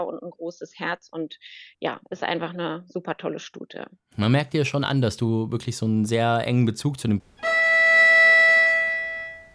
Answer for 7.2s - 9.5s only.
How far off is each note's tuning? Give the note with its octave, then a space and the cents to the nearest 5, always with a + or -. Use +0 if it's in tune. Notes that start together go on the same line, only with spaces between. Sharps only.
E5 -10 G#5 +0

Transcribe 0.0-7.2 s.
und ein großes Herz und ja, ist einfach eine super tolle Stute. Man merkt dir schon an, dass du wirklich so einen sehr engen Bezug zu den